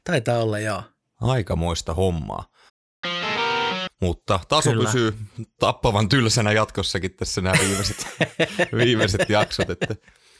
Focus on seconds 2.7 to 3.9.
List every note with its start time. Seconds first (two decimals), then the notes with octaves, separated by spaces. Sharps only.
3.05 F3
3.23 G#3 A4
3.36 B3 G4 A#4
3.72 F#3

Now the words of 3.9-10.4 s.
Mutta taso Kyllä. pysyy tappavan tylsänä jatkossakin tässä nämä viimeiset, viimeiset jaksot, että